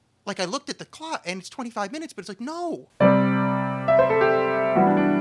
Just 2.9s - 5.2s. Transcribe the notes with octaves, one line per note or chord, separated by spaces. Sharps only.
C3 G3 C4 D5
E5
C5
A4
G4
E3 G3 B3 F#4
D4
D4